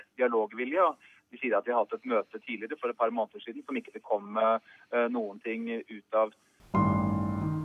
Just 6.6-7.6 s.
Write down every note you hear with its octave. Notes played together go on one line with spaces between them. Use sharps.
A1 G2 D#3 C6
D#3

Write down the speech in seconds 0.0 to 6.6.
dialogvilje. De sier at de har hatt et møte tidligere for et par måneder siden som ikke kom noen ting ut av.